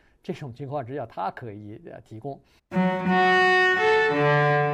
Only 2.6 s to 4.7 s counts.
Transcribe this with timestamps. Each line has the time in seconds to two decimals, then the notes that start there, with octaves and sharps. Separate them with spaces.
2.72 F#3
3.09 F#4
3.79 A4
4.12 D3